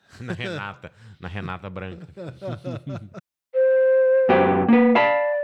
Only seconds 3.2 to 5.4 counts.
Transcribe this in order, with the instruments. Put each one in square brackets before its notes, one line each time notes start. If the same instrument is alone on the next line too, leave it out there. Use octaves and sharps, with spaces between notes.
[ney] C5
[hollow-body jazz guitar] F#2 B3 G4
A#3 B4
[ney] D5 [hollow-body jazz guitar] F5 A5 B5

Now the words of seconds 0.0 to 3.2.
Na Renata. na Renata branca.